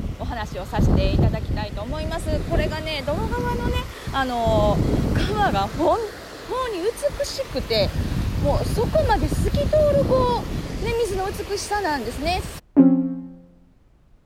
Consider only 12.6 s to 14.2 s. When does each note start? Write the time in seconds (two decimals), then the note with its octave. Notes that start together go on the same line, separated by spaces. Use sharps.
12.77 F3 C4 C#4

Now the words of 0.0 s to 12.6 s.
お話をさせていただきたいと思います。これがね泥川のねあの川が本方に美しくてもうそこまで透き通るこう、ね、水の美しさなんですね。